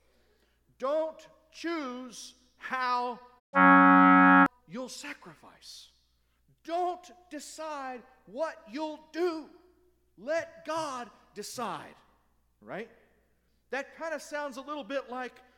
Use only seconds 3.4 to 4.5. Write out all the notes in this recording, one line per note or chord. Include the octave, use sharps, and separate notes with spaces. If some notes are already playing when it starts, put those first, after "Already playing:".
F#3 C#4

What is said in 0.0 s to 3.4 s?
Don't choose how